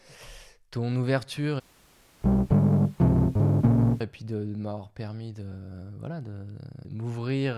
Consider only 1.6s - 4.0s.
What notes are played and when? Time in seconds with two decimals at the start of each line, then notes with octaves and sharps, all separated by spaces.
2.24 B1 G3
2.50 G#2 D3 G3 G#3
3.00 C#2 G#2 C3 F3
3.35 G#2 D3
3.63 A1 A#2 C#3 A#3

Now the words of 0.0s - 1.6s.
ton ouverture,